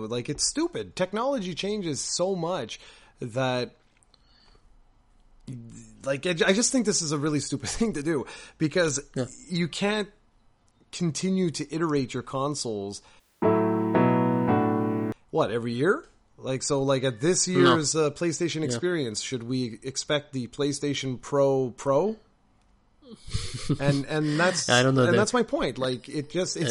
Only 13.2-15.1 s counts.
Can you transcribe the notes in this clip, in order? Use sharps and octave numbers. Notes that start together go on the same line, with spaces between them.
A2 F#3 A3 E4
B2 F#3 B3 E4
A2 A3 D4 F#4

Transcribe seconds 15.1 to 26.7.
what every year like so like at this year's uh, PlayStation experience should we expect the PlayStation Pro Pro and and that's I don't know and that- that's my point like it just it